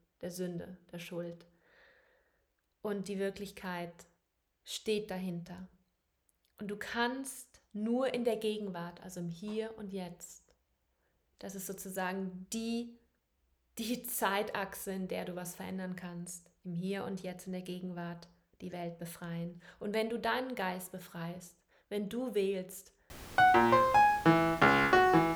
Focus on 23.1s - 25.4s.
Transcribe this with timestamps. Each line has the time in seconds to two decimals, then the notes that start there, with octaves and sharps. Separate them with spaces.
23.38 F#5
23.54 A#2
23.72 C5
23.94 G#5
24.26 E3
24.62 C#2
24.93 F#4
25.13 E3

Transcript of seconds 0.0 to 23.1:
der Sünde, der Schuld. Und die Wirklichkeit steht dahinter. Und du kannst nur in der Gegenwart, also im Hier und Jetzt, das ist sozusagen die, die Zeitachse, in der du was verändern kannst, im Hier und Jetzt in der Gegenwart die Welt befreien. Und wenn du deinen Geist befreist, wenn du wählst,